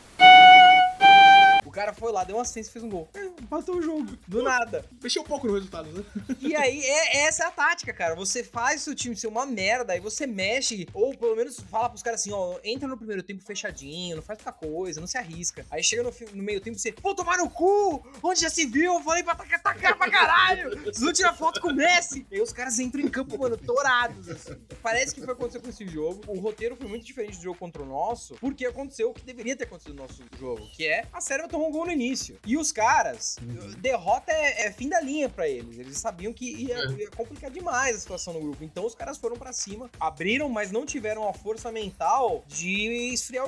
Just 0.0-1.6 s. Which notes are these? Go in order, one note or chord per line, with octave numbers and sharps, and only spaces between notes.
F#5
G5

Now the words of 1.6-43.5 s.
O cara foi lá, deu uma assistência e fez um gol. É, Empatou o jogo, do nada. Mexeu um pouco no resultado, né? E aí, é- essa é a tática, cara. Você faz o seu time ser uma merda, aí você mexe, ou pelo menos fala pros caras assim, ó, entra no primeiro tempo fechadinho, não faz muita coisa, não se arrisca. Aí chega no, no meio tempo você, pô, tomar no cu! Onde já se viu? Eu falei pra atacar pra caralho! Vocês vão tirar foto com o Messi! E aí os caras entram em campo, mano, assim. Parece que foi acontecer com esse jogo. O roteiro foi muito diferente do jogo contra o nosso, porque aconteceu o que deveria ter acontecido no nosso jogo, que é a Sérvia tomou um gol no início. E os caras, derrota é, é fim da linha pra eles. Eles sabiam que ia, ia complicar demais a situação no grupo. Então os caras foram pra cima, abriram, mas não tiveram a força mental de esfriar